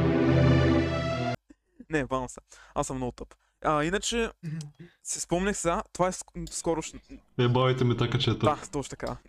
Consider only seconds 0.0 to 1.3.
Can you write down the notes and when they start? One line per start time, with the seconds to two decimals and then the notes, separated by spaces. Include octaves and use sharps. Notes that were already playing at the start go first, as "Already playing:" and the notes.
Already playing: E2 C3 E3
0.13 D5
0.59 E5
1.04 B2 F5